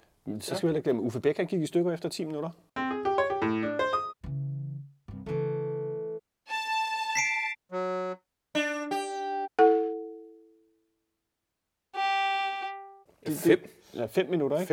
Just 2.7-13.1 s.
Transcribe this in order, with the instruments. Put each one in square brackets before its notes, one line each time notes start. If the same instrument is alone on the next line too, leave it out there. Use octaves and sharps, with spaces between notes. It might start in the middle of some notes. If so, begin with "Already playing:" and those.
[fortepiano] C4
G#4
G4
C#5
G4
A2
D4
C5
D#6
[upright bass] C#3 E3
C2 G2
[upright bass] C#3 D4 [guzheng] E3 A3
[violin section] A5
[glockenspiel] B6 C7 D7
[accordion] F#3
[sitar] D4
G4
[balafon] E4 A4 F#5
[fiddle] G4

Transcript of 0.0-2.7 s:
Så skal vi heller glemme, Uffe Bæk han gik i stykker efter 10 minutter.